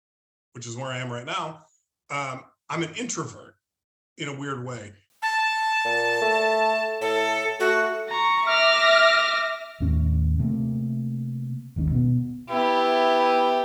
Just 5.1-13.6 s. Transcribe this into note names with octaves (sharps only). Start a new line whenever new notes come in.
A5
A#2
A3
A2 A4
A3 F#4
A#5 C#6
E5 D6 F6 A#6
D#2 A2 C#4
C3 A3 A#3 C4
G#1 D#2 G#2 C#4
B2 B3
B3 E4 G4